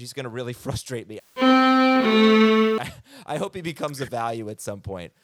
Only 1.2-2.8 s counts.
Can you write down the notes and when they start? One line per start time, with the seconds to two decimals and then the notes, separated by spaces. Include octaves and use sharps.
1.38 C4
2.02 A3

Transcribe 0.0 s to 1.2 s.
He's going to really frustrate me.